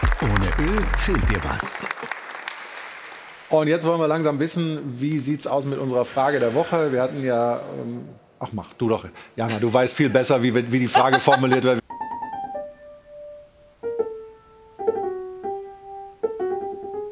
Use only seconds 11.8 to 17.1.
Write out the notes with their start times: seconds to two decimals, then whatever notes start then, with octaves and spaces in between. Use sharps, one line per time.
11.90 A#5
12.01 A5
12.11 A#5
12.22 A5
12.33 G5
12.44 G5
12.54 D5
13.83 A#4
13.99 A4
14.79 G4
14.87 A4
14.95 G4
15.03 F#4
15.44 G4
16.23 A4
16.40 F#4
16.50 G4
16.61 G4
16.72 G4
16.83 G4
16.94 G#4